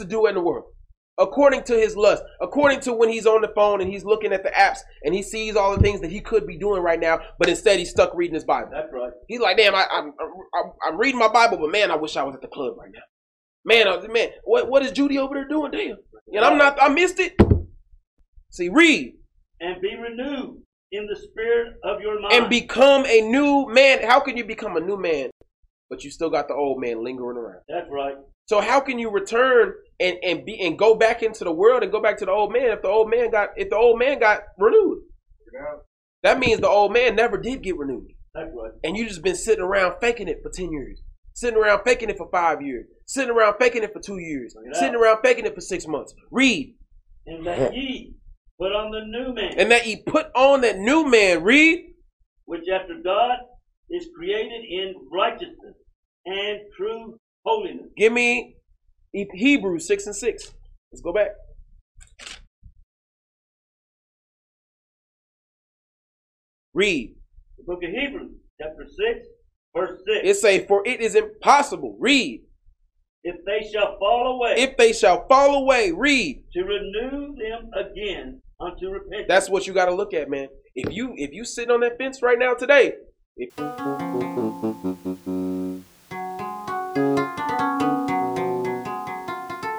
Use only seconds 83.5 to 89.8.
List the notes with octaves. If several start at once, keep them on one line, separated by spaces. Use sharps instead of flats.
D3 B3
C#4
C#3
F3
B2
F3
B2
A2
A2
F#2
F#2
F#2
F#3
G#3
F#4
C#3 G#4
F4
D4
B3
C#4
D3 B3
F#3
B2
F3
F#3
G#3
F#3
F4
F4
A4